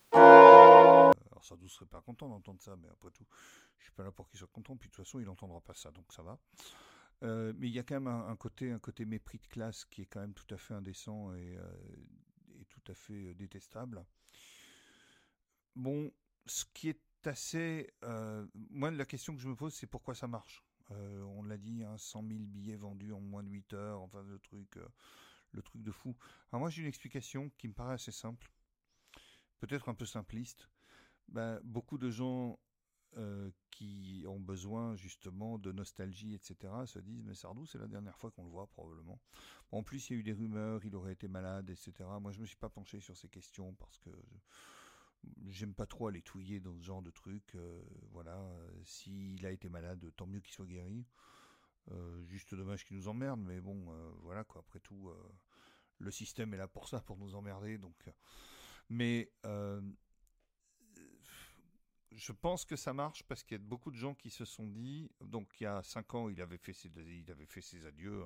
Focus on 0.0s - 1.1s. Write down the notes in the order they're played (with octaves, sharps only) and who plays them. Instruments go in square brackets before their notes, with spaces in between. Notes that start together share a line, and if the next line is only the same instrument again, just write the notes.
[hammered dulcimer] E3 C#4 B4 [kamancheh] F4 A#4